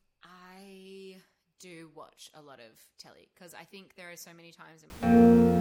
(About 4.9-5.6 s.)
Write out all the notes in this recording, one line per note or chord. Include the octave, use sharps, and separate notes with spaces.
F2 A#3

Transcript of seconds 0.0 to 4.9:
I do watch a lot of telly because I think there are so many times in